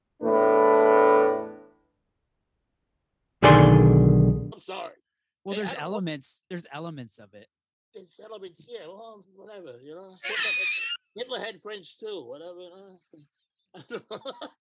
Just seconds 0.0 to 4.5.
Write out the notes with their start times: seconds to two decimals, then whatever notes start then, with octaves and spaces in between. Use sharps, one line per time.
0.23 E2 A2 A3 D4 B4
3.42 B1 D3 D#3 G#4 D5 C6